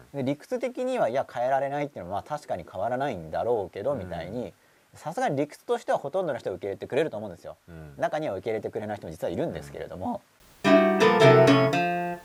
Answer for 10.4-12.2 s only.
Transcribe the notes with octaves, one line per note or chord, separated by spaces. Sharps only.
G3 D#4 E4 F#4
A#2 F3 G3 B3 A4 A#4
C3 F3 F#3 E4 A4 A#4
F2 A2 C3 C#4 C#5
F3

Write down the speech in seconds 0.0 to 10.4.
で理屈的にはいや変えられないっていうのはまあ確かに変わらないんだろうけど、うん。みたいにさすがに理屈としてはほとんどの人は受け入れてくれると思うんですよ、うん。中には受け入れてくれない人も実はいるんですけれども、